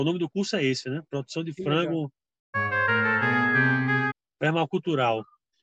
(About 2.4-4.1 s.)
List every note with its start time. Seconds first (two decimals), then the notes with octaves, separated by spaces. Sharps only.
2.54 G#2 C#5
2.72 C5
2.88 A2 A#4
3.05 A4
3.21 B2 G#4
3.54 C3 G4
3.87 G#4